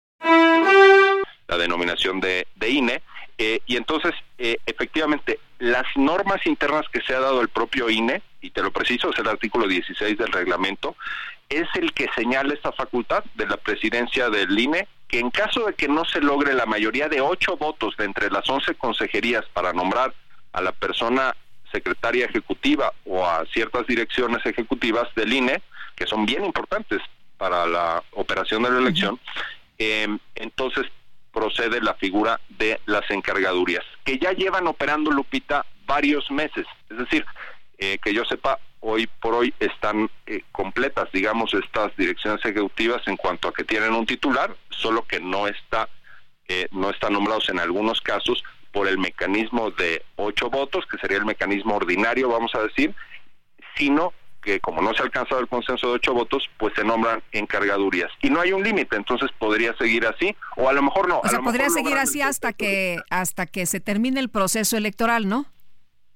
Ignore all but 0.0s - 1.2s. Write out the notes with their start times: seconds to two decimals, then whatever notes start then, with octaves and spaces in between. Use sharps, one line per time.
0.25 E4
0.64 G4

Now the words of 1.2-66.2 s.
la denominación de, de INE, eh, y entonces eh, efectivamente las normas internas que se ha dado el propio INE, y te lo preciso, es el artículo 16 del reglamento, es el que señala esta facultad de la presidencia del INE, que en caso de que no se logre la mayoría de ocho votos de entre las once consejerías para nombrar a la persona secretaria ejecutiva o a ciertas direcciones ejecutivas del INE, que son bien importantes para la operación de la elección, eh, entonces procede la figura de las encargadurías, que ya llevan operando Lupita varios meses. Es decir, eh, que yo sepa, hoy por hoy están eh, completas, digamos, estas direcciones ejecutivas en cuanto a que tienen un titular, solo que no está, eh, no están nombrados en algunos casos por el mecanismo de ocho votos, que sería el mecanismo ordinario, vamos a decir, sino que como no se ha alcanzado el consenso de ocho votos, pues se nombran encargadurías. Y no hay un límite, entonces podría seguir así, o a lo mejor no. O sea, podría seguir así hasta que, hasta que se termine el proceso electoral, ¿no?